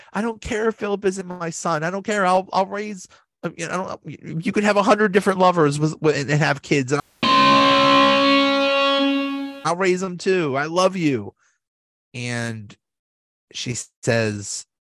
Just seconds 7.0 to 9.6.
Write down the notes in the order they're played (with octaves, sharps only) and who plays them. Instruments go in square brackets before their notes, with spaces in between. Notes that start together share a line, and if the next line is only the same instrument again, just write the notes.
[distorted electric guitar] C#4 C6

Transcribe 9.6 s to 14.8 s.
I'll raise them too. I love you, and she says,